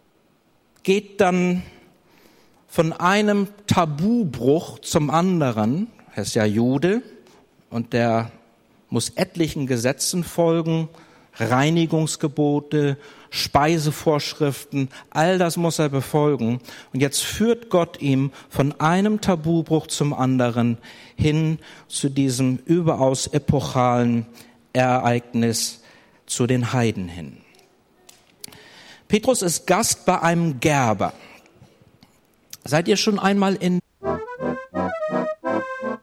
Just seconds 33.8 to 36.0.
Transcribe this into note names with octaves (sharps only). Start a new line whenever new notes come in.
E2 B2 A3 E4 G4
A4
B4
E2 D#3 G3 B3 C5
F#2 F#3 C4 E4 D#5
F#5
E5
D#5
D#3 F#3 B3 E4
A2 F#3 C4 E4 C5
B2 A3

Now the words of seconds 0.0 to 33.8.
geht dann von einem Tabubruch zum anderen. Er ist ja Jude und der muss etlichen Gesetzen folgen, Reinigungsgebote, Speisevorschriften, all das muss er befolgen. Und jetzt führt Gott ihm von einem Tabubruch zum anderen hin zu diesem überaus epochalen Ereignis zu den Heiden hin. Petrus ist Gast bei einem Gerber. Seid ihr schon einmal in